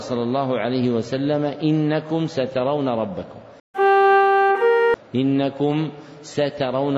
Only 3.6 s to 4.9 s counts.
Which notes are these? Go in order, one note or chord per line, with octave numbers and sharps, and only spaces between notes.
G4
A#4